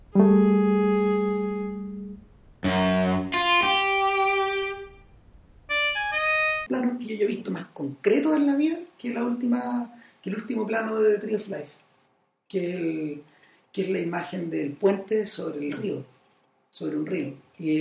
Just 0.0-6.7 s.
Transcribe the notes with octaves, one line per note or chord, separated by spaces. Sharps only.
G3 A3 G#4
F#2
F4
G4
D5
G#5
D#5